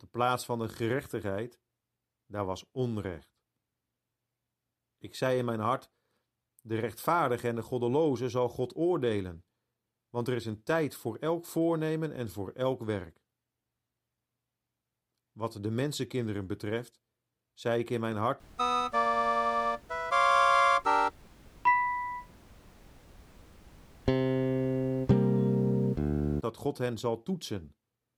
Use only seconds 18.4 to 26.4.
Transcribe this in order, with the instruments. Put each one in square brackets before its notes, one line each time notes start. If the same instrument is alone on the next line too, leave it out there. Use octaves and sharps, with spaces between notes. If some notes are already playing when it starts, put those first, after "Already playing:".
[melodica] B3 D#6 E6
A#3 D5
B4 E5
C#5 F5 C6 D6
D4 G4 A#4 E6
[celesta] B5 B6
[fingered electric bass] C3
C3 G3 A3 A#3
D2